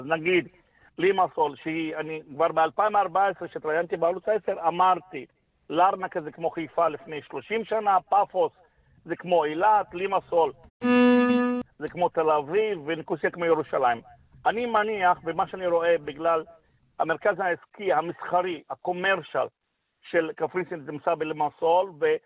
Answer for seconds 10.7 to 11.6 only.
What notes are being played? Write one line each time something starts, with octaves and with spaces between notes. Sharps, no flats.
B3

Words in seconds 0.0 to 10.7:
נגיד, לימסול, שהיא, אני כבר ב-2014, כשהתראיינתי בערוץ 10, אמרתי, לארנקה זה כמו חיפה לפני 30 שנה, פאפוס זה כמו אילת, לימסול